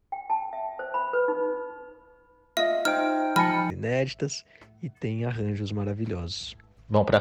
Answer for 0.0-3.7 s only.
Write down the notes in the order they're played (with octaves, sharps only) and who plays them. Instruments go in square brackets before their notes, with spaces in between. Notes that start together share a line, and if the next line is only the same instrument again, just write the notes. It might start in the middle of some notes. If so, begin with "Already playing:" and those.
[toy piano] G5
A5
E5
C5
B5
B4
D#4
[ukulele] F4 D#5 [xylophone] E5
[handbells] D#4 C5 G5 [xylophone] F6
[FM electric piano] F3 A5 C#7 [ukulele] D#5 G#5 B5 [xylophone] F6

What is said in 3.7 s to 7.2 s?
inéditas e tem arranjos maravilhosos. Bom, para